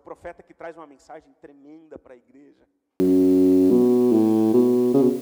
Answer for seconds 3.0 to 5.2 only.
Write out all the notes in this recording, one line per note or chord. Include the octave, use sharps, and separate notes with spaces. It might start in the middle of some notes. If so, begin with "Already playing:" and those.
Already playing: F#2
B2
A2
B2
C#3
B2